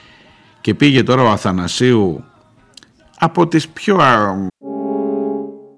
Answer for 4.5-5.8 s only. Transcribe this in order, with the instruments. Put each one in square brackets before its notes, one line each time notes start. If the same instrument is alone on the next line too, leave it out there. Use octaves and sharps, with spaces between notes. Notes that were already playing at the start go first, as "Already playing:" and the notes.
[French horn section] C#3 G#3 A3 C#4 G4 G#4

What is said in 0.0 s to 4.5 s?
Και πήγε τώρα ο Αθανασίου από τις πιο, α,